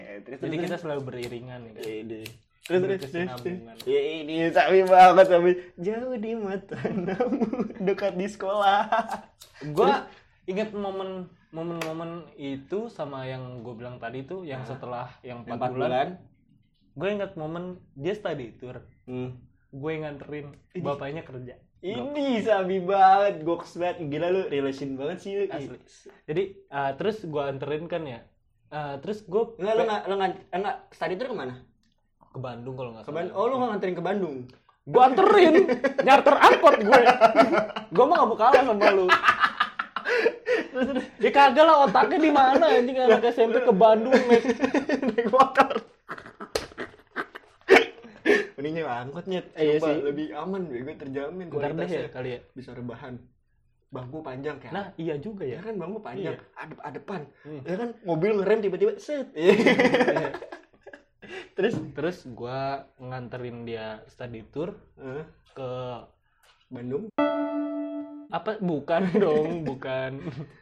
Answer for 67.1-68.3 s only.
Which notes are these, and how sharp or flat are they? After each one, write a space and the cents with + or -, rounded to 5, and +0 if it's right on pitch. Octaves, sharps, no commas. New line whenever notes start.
D4 +0 E5 +0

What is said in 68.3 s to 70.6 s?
apa bukan dong bukan